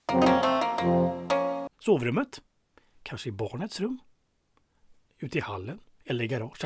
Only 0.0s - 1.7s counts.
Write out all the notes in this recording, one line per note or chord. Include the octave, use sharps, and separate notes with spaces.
F2 C#3 F#3 A#3 C4
D#4
A#3 C#4
A3 C4
A#3
F2 C3 F3 A#3 C4
A#3 C#4